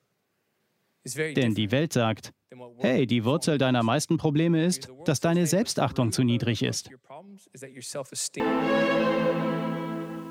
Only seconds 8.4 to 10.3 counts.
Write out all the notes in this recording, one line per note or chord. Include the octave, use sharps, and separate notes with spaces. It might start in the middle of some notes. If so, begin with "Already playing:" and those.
Already playing: E3 A3 C4 A4
C#5
C5
E4
E4